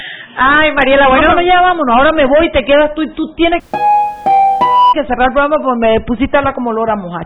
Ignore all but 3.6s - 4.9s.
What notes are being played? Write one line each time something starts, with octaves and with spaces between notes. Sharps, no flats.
G#5
G5
B5